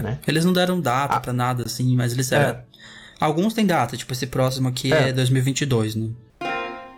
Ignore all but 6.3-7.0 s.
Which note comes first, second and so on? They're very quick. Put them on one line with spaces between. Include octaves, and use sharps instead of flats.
F4 C4 A#3